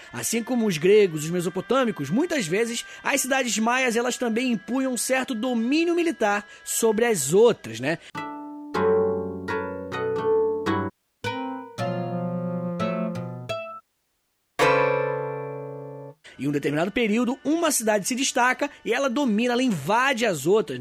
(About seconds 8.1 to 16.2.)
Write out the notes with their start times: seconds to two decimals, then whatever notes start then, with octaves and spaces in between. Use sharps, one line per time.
8.15 D4 E5
8.74 F#2 G3 A3 C4 C#4 F#4
9.48 A#4 B4 C#5 A5
9.92 B2 A4 D#5 F#5
10.16 A3 D4
10.66 G2 F#3 E4 F#4 F#5
11.24 C4 A#4 B4
11.78 B2 F3 F#3 F4
12.08 F3
12.80 F#3 A3 E5
13.15 B2
13.49 E5
14.59 C#3 C#4 D4 A4 B4 C5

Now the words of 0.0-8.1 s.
Assim como os gregos, os mesopotâmicos, muitas vezes as cidades maias, elas também impunham um certo domínio militar sobre as outras, né?